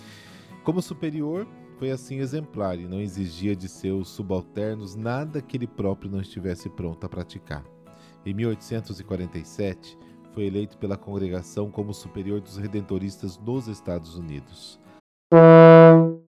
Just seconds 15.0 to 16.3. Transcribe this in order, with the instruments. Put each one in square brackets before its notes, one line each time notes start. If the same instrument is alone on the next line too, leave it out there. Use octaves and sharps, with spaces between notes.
[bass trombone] E3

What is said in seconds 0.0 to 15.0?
Como superior, foi assim exemplar e não exigia de seus subalternos nada que ele próprio não estivesse pronto a praticar. Em 1847, foi eleito pela congregação como superior dos redentoristas nos Estados Unidos.